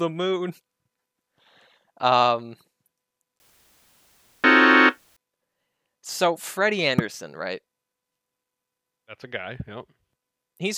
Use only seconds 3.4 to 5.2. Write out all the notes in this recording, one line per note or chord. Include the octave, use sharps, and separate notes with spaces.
C4 D#4 F4 F#4 A4 C#5